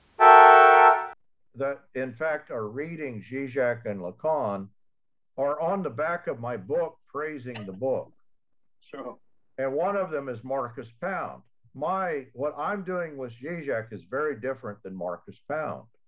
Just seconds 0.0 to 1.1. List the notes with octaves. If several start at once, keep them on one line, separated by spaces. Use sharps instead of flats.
F#4 A4 A#4 E5 G5 A5